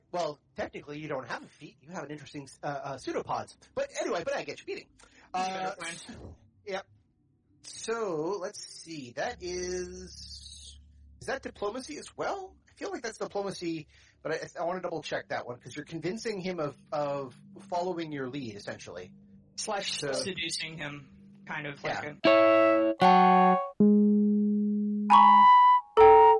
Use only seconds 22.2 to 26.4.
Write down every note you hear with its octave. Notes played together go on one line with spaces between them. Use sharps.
E4 C#5 E5
F#3 C#5 F#5 G5 A5
G#3
G#5 A#5 B5 C#6
A4 G5 A#5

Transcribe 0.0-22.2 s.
Well, technically, you don't have a feet. You have an interesting uh, uh, pseudopods. But anyway, but I get you beating. Uh, yeah. So let's see. That is is that diplomacy as well? I feel like that's diplomacy, but I, I want to double check that one because you're convincing him of of following your lead essentially. Slash so, seducing him, kind of like Yeah.